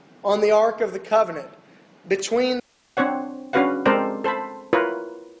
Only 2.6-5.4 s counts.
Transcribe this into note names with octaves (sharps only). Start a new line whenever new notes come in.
C4 D4 C5 C#5 F#5
C#4 D4 F#4 B4 F5 F#5
G#3 C4 A4 A#4 C5 D5
A4 C5 A5 B5
E4 F4 A#4 B4 C#5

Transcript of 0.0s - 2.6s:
on the Ark of the Covenant between